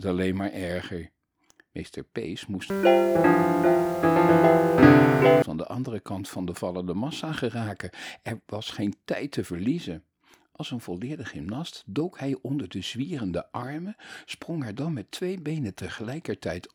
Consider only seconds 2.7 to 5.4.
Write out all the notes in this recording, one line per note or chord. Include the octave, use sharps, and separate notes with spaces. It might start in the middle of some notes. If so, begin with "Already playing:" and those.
Already playing: G3
F4 C5 E5 G5
E3
F3 D4
F4 C5 E5 G5
E3 D4
F3
E3
G4 B4 E5 G5
C3
D3 D4
G4 B4 E5 G5